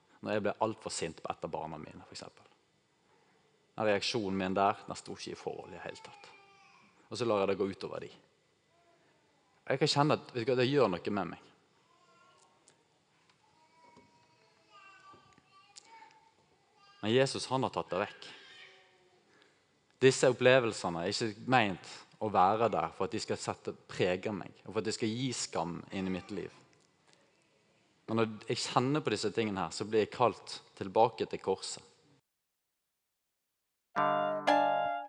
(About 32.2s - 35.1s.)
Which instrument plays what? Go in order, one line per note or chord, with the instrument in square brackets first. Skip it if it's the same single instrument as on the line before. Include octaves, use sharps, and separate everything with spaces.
[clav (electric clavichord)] D3 G3 [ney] D#5 [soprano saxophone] F5
[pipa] D4 G#5 A5 [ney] D#5 [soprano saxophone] F5